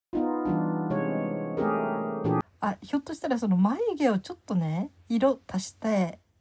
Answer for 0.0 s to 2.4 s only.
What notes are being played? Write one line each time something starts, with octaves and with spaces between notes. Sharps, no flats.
B3 D#4 F4
E3 G3 D4
C3 G#3 C#5
A3 C#4 G4 G#4 A#4
A#2 E3 D4 G4 G#4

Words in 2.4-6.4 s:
あ、ひょっとしたらその眉毛をちょっとね、色足して、